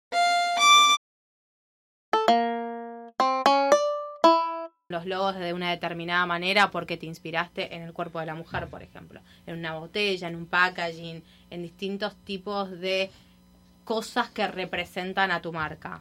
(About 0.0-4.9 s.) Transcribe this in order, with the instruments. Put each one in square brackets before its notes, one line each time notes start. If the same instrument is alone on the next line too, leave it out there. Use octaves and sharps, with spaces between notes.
[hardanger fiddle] F5
D6
[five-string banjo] A4
A#3
C4
C#4
D5
E4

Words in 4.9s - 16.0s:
los logos de una determinada manera porque te inspiraste en el cuerpo de la mujer, por ejemplo, en una botella, en un packaging, en distintos tipos de cosas que representan a tu marca.